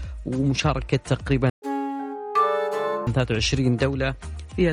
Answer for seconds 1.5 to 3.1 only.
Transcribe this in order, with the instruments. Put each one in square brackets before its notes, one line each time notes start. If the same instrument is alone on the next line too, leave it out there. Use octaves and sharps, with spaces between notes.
[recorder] C#4 [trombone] G#4
[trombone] G#4 [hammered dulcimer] G5
[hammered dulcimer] G3 D4 F#4 [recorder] A4 [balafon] D6
[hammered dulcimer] D3 F3 G#3 [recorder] A4